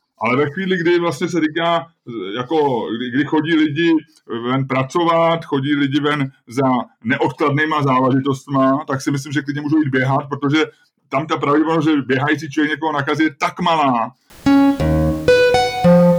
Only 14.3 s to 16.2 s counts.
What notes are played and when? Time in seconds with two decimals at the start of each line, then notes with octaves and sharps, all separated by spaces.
14.46 C#4
14.80 D#2
15.28 B4
15.54 F#5
15.84 F3